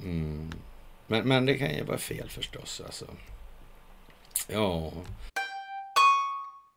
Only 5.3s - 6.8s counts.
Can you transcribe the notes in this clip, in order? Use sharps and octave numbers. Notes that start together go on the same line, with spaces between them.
G5
C#6 D#6